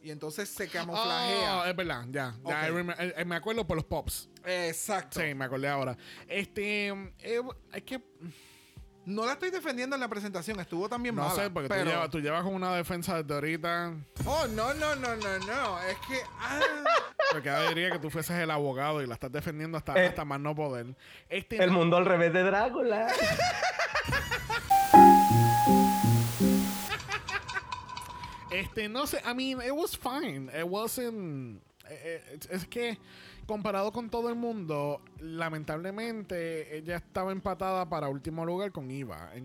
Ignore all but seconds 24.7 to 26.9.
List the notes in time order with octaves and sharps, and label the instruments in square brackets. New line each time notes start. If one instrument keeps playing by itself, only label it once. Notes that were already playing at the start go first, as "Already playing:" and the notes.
Already playing: [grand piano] G5
G3 C#4 F4 G#5
A#2
G3 C4
A#2
G3 C4